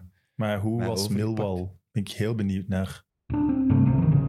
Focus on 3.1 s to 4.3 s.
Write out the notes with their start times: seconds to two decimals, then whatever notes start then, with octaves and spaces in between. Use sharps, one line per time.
3.30 D1 D4
3.49 C4
3.70 G2 C3 G3 A3
3.86 G#1 C#2 C3
3.98 D#3 E3
4.11 A1 C#3